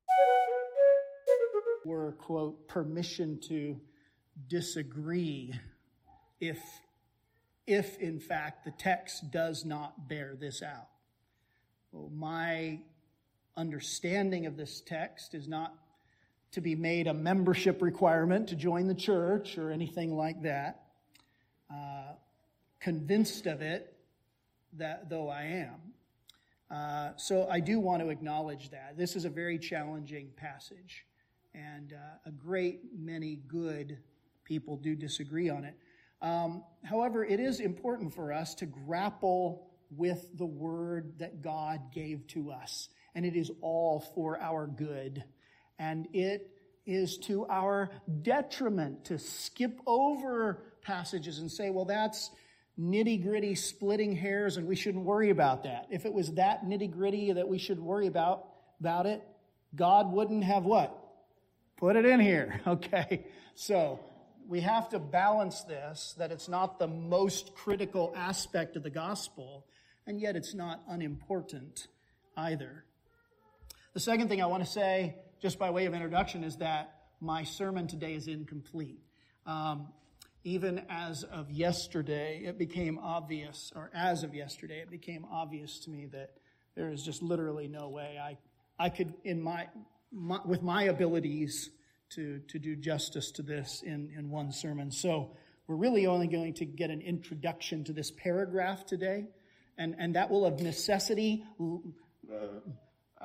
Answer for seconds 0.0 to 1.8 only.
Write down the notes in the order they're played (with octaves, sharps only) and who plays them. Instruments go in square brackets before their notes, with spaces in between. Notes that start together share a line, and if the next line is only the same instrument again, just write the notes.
[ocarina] F#5
[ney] C#5
B4
A#4
B4
C#5
[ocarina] B4 [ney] C#5
[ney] A#4
G#4
A#4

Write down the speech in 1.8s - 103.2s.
were, quote, permission to disagree if, if in fact the text does not bear this out. Well, my understanding of this text is not to be made a membership requirement to join the church or anything like that. Uh, convinced of it, that though I am. Uh, so I do want to acknowledge that. This is a very challenging passage and uh, a great many good people do disagree on it. Um, however, it is important for us to grapple with the word that God gave to us, and it is all for our good. And it is to our detriment to skip over passages and say, well, that's, nitty gritty splitting hairs and we shouldn't worry about that. If it was that nitty gritty that we should worry about, about it, God wouldn't have what? Put it in here. Okay. So we have to balance this, that it's not the most critical aspect of the gospel, and yet it's not unimportant either. The second thing I want to say, just by way of introduction, is that my sermon today is incomplete. Um, even as of yesterday, it became obvious, or as of yesterday, it became obvious to me that there is just literally no way I, I could, in my, my with my abilities, to, to do justice to this in, in one sermon. So we're really only going to get an introduction to this paragraph today, and, and that will of necessity uh,